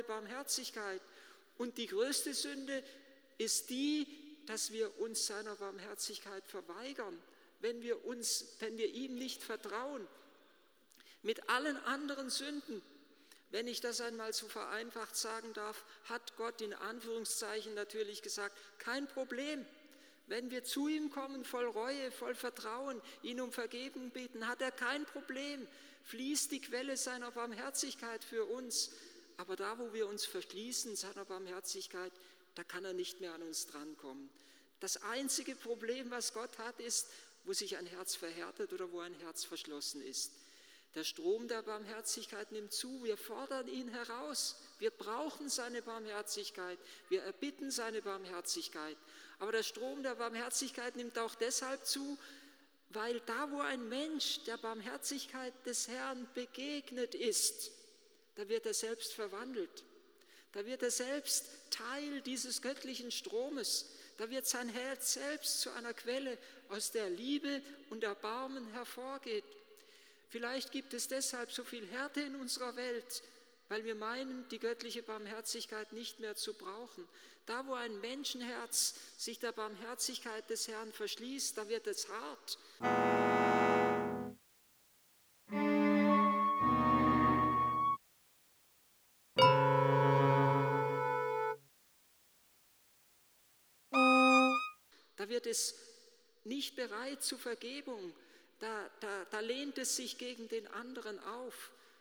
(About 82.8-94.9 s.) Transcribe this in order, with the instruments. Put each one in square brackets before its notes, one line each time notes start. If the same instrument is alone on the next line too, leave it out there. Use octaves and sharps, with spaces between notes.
[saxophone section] E2 A#2 G#3 B3
[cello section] G#3 D4
[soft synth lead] C#6
[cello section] D#2 B2 D#4
[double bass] C#3 [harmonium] A4 B4 [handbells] C5 B5
[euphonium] C4 [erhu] D#6